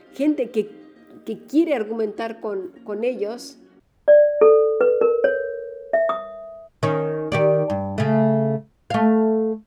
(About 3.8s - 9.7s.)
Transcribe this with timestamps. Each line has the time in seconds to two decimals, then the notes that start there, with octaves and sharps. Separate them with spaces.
4.08 D5
4.41 A4
4.81 B4
5.01 A#4
5.24 C#5
5.93 E5
6.09 D#6
6.83 D#3 C#4
7.32 D#3 G4 D5
7.70 G2
7.98 C#3 A3
8.90 A3 F5